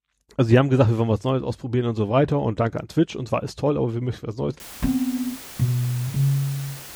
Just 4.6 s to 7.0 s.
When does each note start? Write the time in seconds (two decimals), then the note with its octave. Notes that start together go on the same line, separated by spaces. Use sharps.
4.82 B3 C4
5.59 B2
6.14 C#3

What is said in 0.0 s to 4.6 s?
also die haben gesagt, wir wollen was Neues ausprobieren und so weiter und danke an Twitch und zwar ist toll, aber wir möchten was Neues.